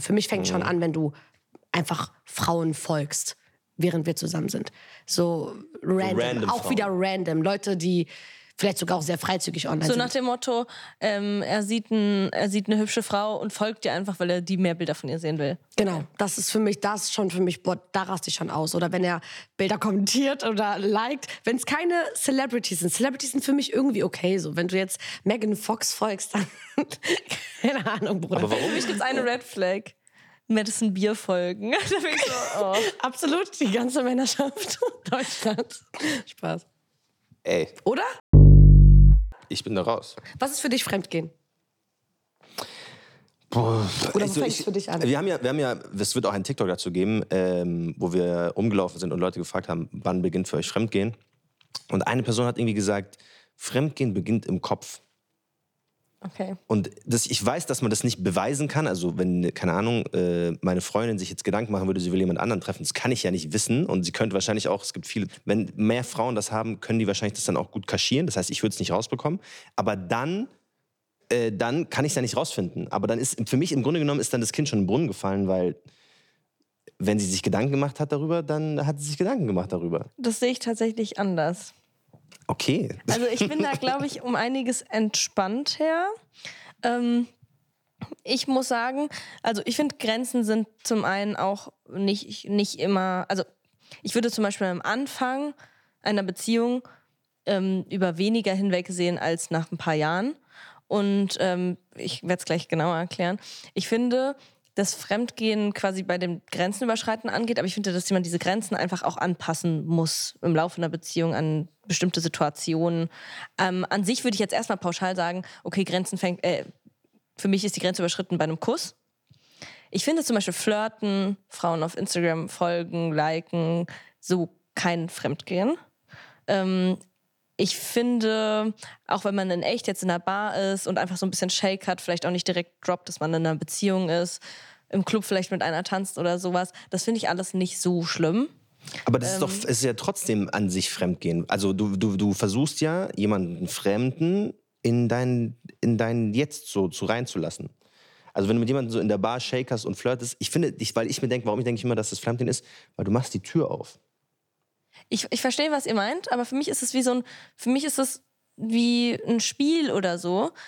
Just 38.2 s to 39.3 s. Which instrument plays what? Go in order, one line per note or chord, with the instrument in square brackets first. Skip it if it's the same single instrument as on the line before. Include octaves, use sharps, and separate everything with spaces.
[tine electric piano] G1